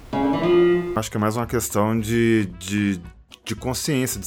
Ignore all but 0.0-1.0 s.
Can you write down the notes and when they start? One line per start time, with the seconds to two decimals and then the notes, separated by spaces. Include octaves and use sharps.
0.13 C#3
0.23 D3
0.33 E3
0.43 F3